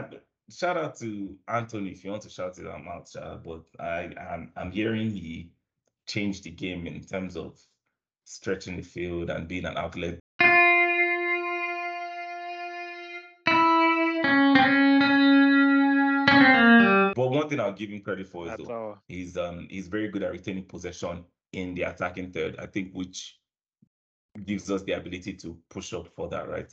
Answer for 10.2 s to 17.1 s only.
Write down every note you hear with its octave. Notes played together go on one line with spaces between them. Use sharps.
F4
E4
C#4
C4
C#4
C#4
C#4
C4
A#3
G3